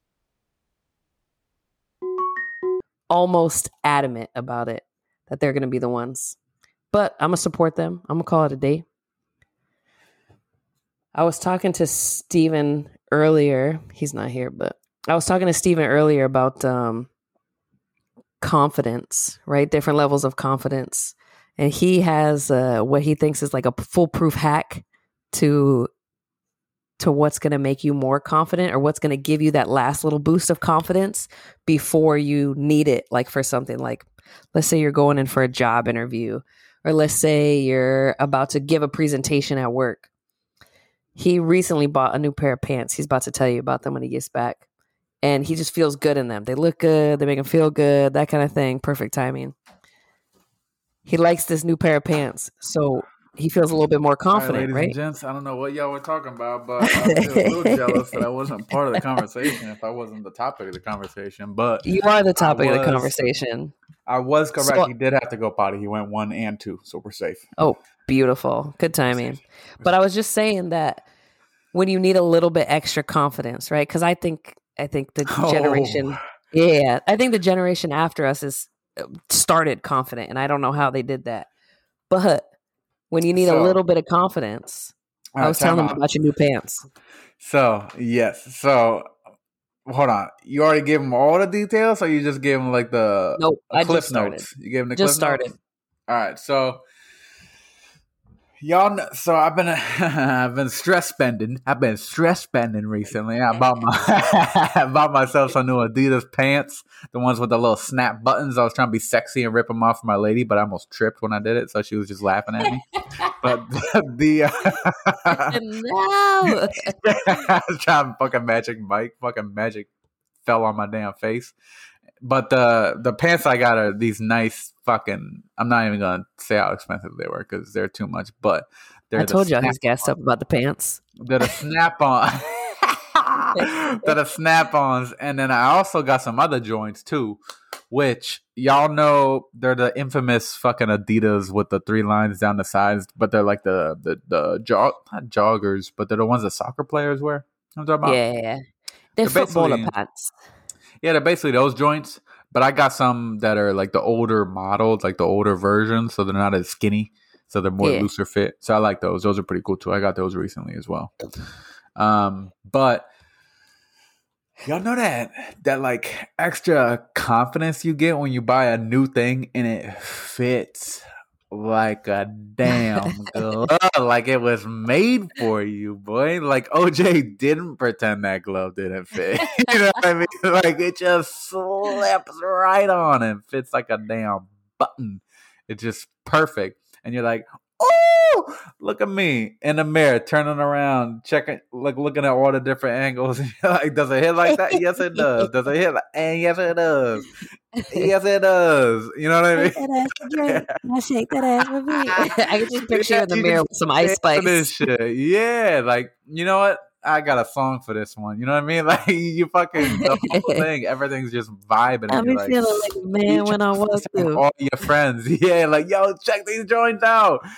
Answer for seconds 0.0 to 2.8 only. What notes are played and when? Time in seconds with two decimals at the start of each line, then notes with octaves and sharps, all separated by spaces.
2.02 F#4
2.18 C#6
2.37 A#6
2.63 F#4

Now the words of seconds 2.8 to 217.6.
almost adamant about it that they're going to be the ones. But I'm gonna support them. I'm gonna call it a day. I was talking to Stephen earlier. He's not here, but I was talking to Stephen earlier about um, confidence, right? Different levels of confidence. And he has uh, what he thinks is like a foolproof hack to to what's going to make you more confident or what's going to give you that last little boost of confidence before you need it like for something like let's say you're going in for a job interview or let's say you're about to give a presentation at work. He recently bought a new pair of pants. He's about to tell you about them when he gets back. And he just feels good in them. They look good. They make him feel good. That kind of thing. Perfect timing. He likes this new pair of pants. So he feels a little bit more All right, confident ladies right and gents, I don't know what y'all were talking about, but I feel a little jealous that I wasn't part of the conversation if I wasn't the topic of the conversation. But You are the topic of the conversation. I was correct. So- he did have to go potty. He went one and two, so we're safe. Oh, beautiful. Good timing. But I was just saying that when you need a little bit extra confidence, right? Because I think I think the Oh. generation, yeah, I think the generation after us is uh, started confident, and I don't know how they did that. But when you need So- a little bit of confidence, All I was telling them about your new pants. So yes, so hold on. You already gave him all the details, or you just gave him like the Nope, I clip just started. notes? You gave him the Just clip notes? started. All right, so Y'all know, so I've been I've been stress spending. I've been stress spending recently. I bought my I bought myself some new Adidas pants, the ones with the little snap buttons. I was trying to be sexy and rip them off for my lady, but I almost tripped when I did it, so she was just laughing at me. but the uh, no. I was trying fucking magic Mike, fucking magic fell on my damn face. But the the pants I got are these nice fucking. I'm not even gonna say how expensive they were because they're too much. But they're I told y'all snap- he's gassed up about the pants. They're the snap on. they're the snap ons, and then I also got some other joints too, which y'all know they're the infamous fucking Adidas with the three lines down the sides, but they're like the the the jog not joggers, but they're the ones that soccer players wear. You know I'm talking about? Yeah. They're They're footballer pants. Yeah, they're basically those joints, but I got some that are like the older models, like the older versions, so they're not as skinny, so they're more Yeah. looser fit. So I like those. Those are pretty cool too. I got those recently as well. Um, but y'all know that that like extra confidence you get when you buy a new thing and it fits like a damn glove, like it was made for you, boy. Like OJ didn't pretend that glove didn't fit. you know what I mean? Like it just slips right on and fits like a damn button. It's just perfect. And you're like, oh, look at me in the mirror, turning around, checking, like looking at all the different angles. Like, does it hit like that? Yes, it does. Does it hit? Like, and yes, it does. Yes, it does. You know what I mean? Shake that ass for Drake. Shake that ass for me. I can just picture you in the mirror with some ice stand for This shit. Yeah, like you know what? I got a song for this one. You know what I mean? Like you fucking the whole thing, everything's just vibing. I and be you're like, feeling like man when I walk through. all your friends. Yeah, like yo, check these joints out.